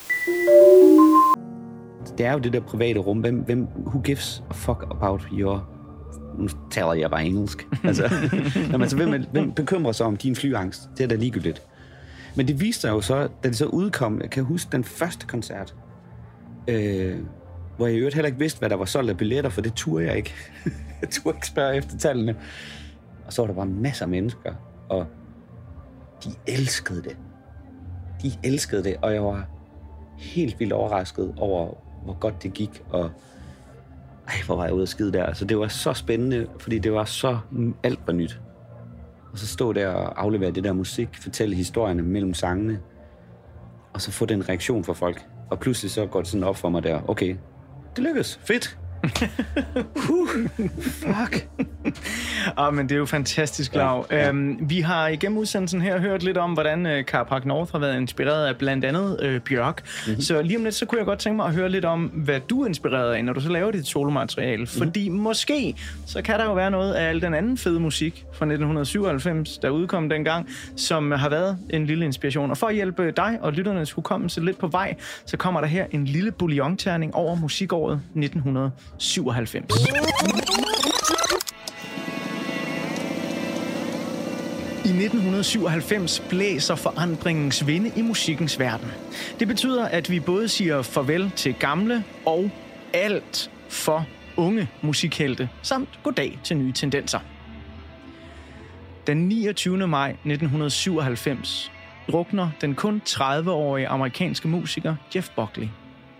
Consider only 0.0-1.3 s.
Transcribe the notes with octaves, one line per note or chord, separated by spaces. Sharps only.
B6
F4
D5
F#4
D#4
C6
C6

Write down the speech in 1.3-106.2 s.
det er jo det der private rum. Hvem, hvem, who gives a fuck about your... Nu taler jeg bare engelsk. Altså, jamen, altså hvem, hvem bekymrer sig om din flyangst? Det er da ligegyldigt. Men det viste sig jo så, da det så udkom, jeg kan huske den første koncert, øh, hvor jeg i øvrigt heller ikke vidste, hvad der var solgt af billetter, for det turde jeg ikke. jeg turde ikke spørge efter tallene. Og så var der bare masser af mennesker, og de elskede det. De elskede det, og jeg var helt vildt overrasket over, hvor godt det gik, og Ej, hvor var jeg ude at skide der. Så det var så spændende, fordi det var så... Alt var nyt. Og så stå der og aflevere det der musik, fortælle historierne mellem sangene, og så få den reaktion fra folk. Og pludselig så går det sådan op for mig der, okay, det lykkedes, fedt huh, fuck. Ah, men det er jo fantastisk, Lav. Ja, Ja. Øhm, vi har igennem udsendelsen her hørt lidt om, hvordan øh, Carpark North har været inspireret af blandt andet øh, Bjørk. Mhm. Mm-hmm. Så lige om lidt, så kunne jeg godt tænke mig at høre lidt om, hvad du er inspireret af, når du så laver dit solomateriale. Mhm. Mm-hmm. Fordi måske, så kan der jo være noget af al den anden fede musik fra 1997, der udkom dengang, som har været en lille inspiration. Og for at hjælpe dig og lytternes hukommelse lidt på vej, så kommer der her en lille bouillonterning over musikåret 97. I 1997 blæser forandringens vinde i musikkens verden. Det betyder, at vi både siger farvel til gamle og alt for unge musikhelte, samt goddag til nye tendenser. Den 29. maj 1997 drukner den kun 30-årige amerikanske musiker Jeff Buckley.